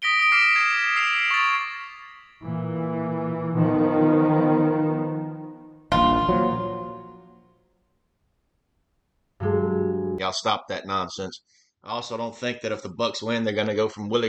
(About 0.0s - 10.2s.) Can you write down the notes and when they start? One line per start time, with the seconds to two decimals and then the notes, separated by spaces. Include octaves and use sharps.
0.02 D#6 A#6 B6 D7 G7
0.19 D#6 D7
0.32 D6 F6 A#6 C7 E7
0.56 G#6
0.96 E6 C7 F7
1.31 C#6 A6
2.43 A#2 E3
3.54 D#3 F3 B3
5.92 D#1 A#1 F4
6.29 A#2 F3 F#3
9.40 G2 F#3 G#3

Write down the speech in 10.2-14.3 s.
Y'all stop that nonsense. I also don't think that if the Bucks win, they're going to go from Willie